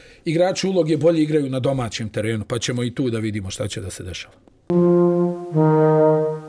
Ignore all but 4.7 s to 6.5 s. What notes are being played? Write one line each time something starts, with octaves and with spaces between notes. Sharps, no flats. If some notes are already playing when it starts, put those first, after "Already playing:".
Already playing: F3
D#3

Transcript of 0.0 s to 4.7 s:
igrači uloge bolje igraju na domaćem terenu, pa ćemo i tu da vidimo šta će da se dešava.